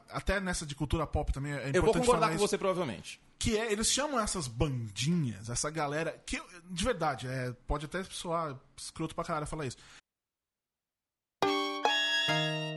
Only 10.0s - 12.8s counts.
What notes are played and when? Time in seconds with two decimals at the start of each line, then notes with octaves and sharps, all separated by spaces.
11.42 D4 G4 G5 C#6
11.85 E5 G#5 A#5 G#6
12.28 D#3 F5